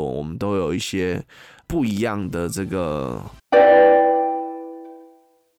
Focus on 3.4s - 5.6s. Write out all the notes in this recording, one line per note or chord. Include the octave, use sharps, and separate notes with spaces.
E4 B4 D5 G5